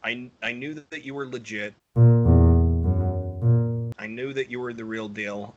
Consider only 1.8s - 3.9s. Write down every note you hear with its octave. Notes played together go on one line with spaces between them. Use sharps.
A#2
E2
F#2
A#2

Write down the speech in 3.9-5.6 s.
I knew that you were the real deal.